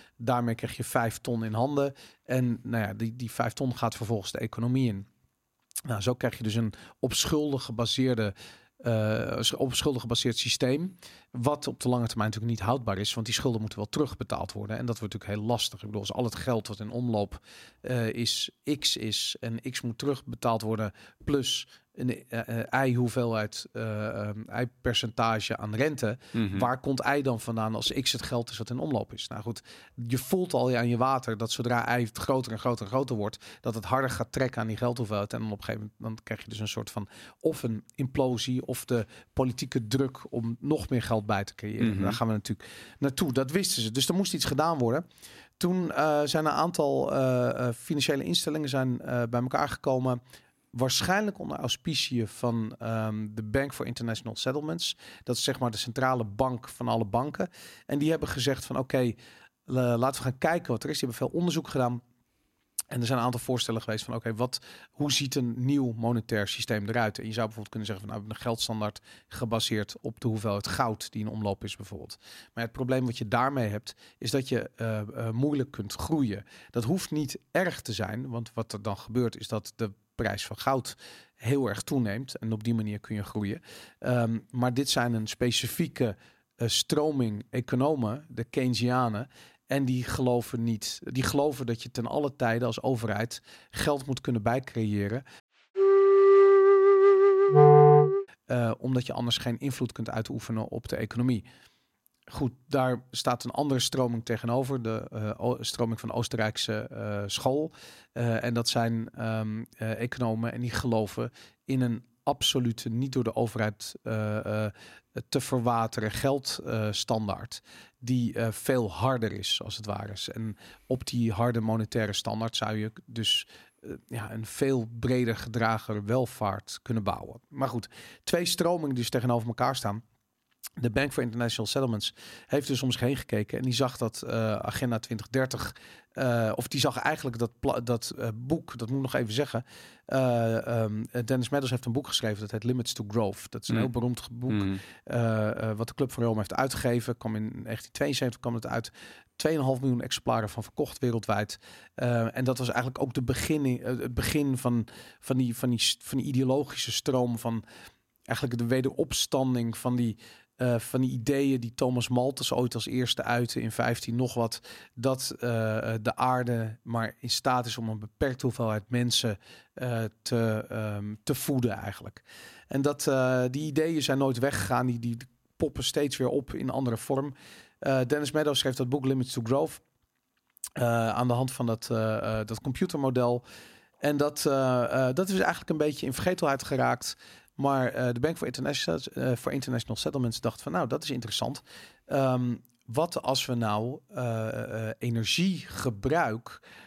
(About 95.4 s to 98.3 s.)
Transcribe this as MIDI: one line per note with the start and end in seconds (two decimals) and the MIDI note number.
95.77 98.18 67
97.51 98.03 50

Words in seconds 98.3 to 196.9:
eh, omdat je anders geen invloed kunt uitoefenen op de economie. Goed, daar staat een andere stroming tegenover. De eh, stroming van Oostenrijkse school. En dat zijn ehm, eh, economen en die geloven in een absolute, niet door de overheid eh, eh, te verwateren geldstandaard. die eh, veel harder is, als het ware. En op die harde monetaire standaard zou je dus ja, een veel breder gedragen welvaart kunnen bouwen. Maar goed, twee stromingen die dus tegenover elkaar staan. De Bank for International Settlements heeft dus om zich heen gekeken en die zag dat eh, Agenda 2030, eh, of die zag eigenlijk dat, dat eh, boek, dat moet ik nog even zeggen. eh, ehm, Dennis Meadows heeft een boek geschreven dat heet Limits to Growth. Dat is een Mm. heel beroemd boek eh, wat de Club van Rome heeft uitgegeven. Kwam in 1972 kwam het uit. 2,5 miljoen exemplaren van verkocht wereldwijd. En dat was eigenlijk ook de begin, het begin van, van, die, van, die, van die ideologische stroom van eigenlijk de wederopstanding van die, eh, van die ideeën die Thomas Malthus ooit als eerste uitte in 15 nog wat. Dat eh, de aarde maar in staat is om een beperkte hoeveelheid mensen eh, te, ehm, te voeden eigenlijk. En dat die ideeën zijn nooit weggegaan. Die, die poppen steeds weer op in andere vorm. Dennis Meadows schreef dat boek Limits to Growth. aan de hand van dat, dat computermodel. En dat, dat is eigenlijk een beetje in vergetelheid geraakt. Maar eh, de Bank for International, eh, for International Settlements dacht van nou, dat is interessant. Ehm, wat als we nou eh, energiegebruik